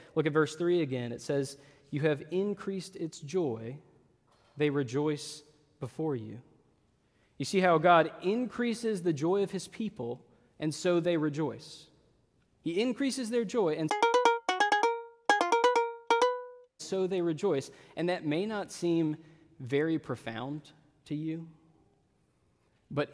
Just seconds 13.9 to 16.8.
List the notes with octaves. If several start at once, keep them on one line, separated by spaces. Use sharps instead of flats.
G#4
A#4
B4
A#4
F#4
G#4
G#4
A#4
G#4
F4
A#4
B4
A#4
A#4
B4